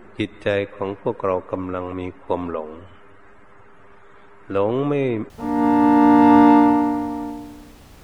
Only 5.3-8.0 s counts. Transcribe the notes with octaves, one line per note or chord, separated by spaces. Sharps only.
A#3 D4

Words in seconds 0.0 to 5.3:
จิตใจของพวกเรากำลังมีความหลงหลงไม่